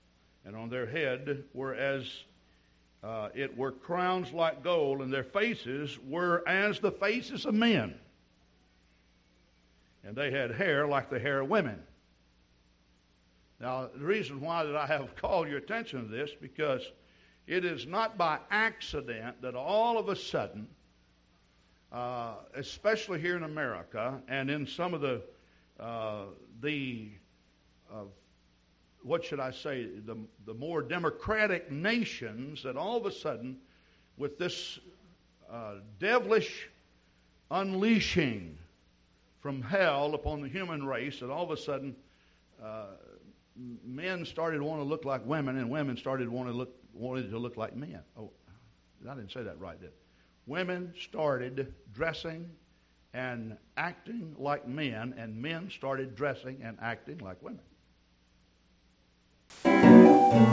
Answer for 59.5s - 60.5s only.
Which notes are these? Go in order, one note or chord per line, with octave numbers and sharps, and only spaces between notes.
G3 C4 E4
F#3 A#3 B3 D4 D#4 B4
G5
A#2 A3